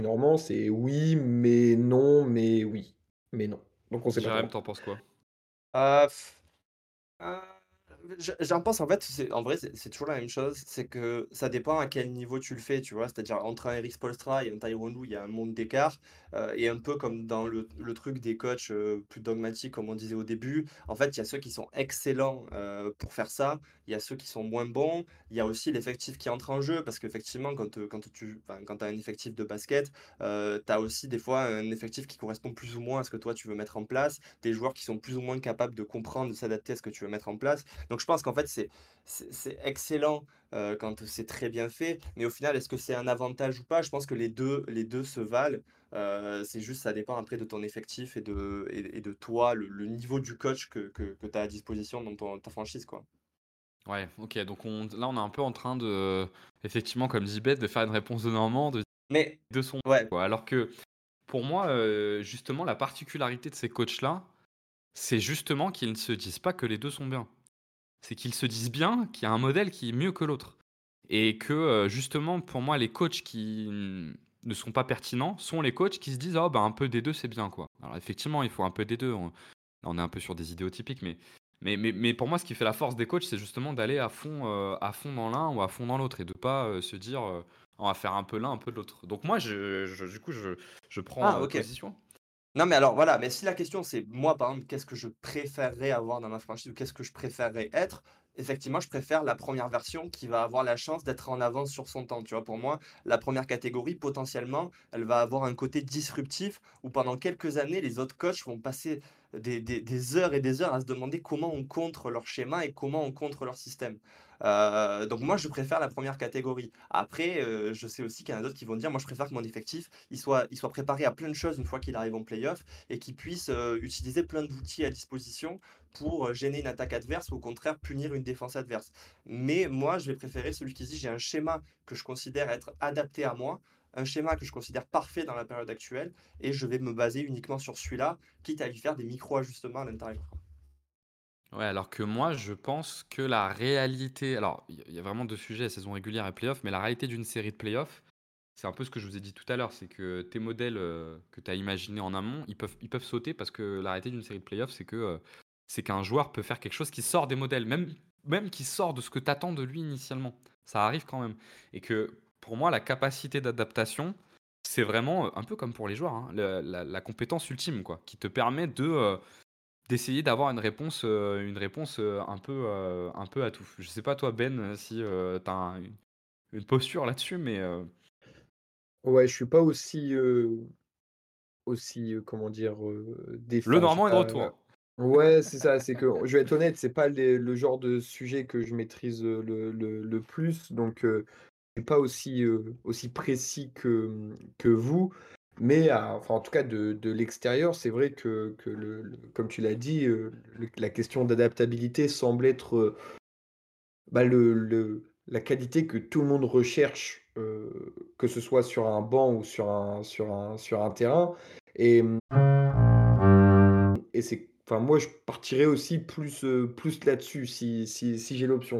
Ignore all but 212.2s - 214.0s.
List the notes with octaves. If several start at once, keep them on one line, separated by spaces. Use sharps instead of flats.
C#3
A#1
G2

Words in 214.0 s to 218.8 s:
et c'est, enfin, moi, je partirais aussi plus, plus là-dessus si, si, si j'ai l'option.